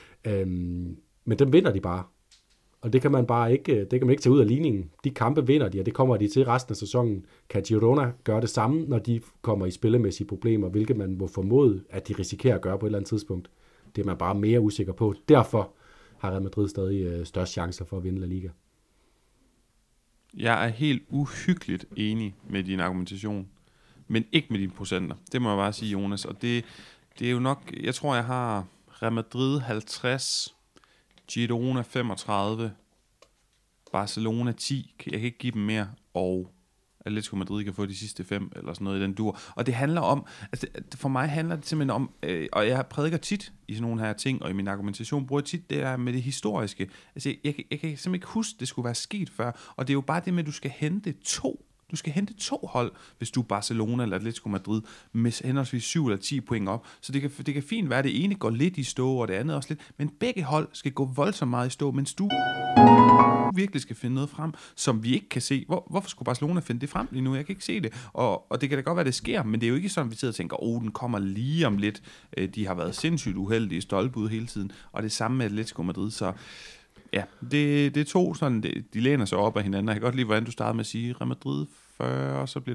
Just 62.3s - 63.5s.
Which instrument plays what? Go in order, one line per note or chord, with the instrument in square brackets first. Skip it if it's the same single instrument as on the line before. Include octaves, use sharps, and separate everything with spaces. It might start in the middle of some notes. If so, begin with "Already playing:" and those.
Already playing: [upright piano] F#5
A#2 G#3 B3 G#5
A#5
B5
B5
C#6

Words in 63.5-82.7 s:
virkelig skal finde noget frem, som vi ikke kan se. Hvor, hvorfor skulle Barcelona finde det frem lige nu? Jeg kan ikke se det. Og, og det kan da godt være, det sker, men det er jo ikke sådan, at vi sidder og tænker, åh, oh, den kommer lige om lidt. Øh, de har været sindssygt uheldige stolpe hele tiden, og det samme med Atletico Madrid, så ja, det, det er to sådan, de læner sig op af hinanden. Jeg kan godt lide, hvordan du startede med at sige, Real Madrid 40, så bliver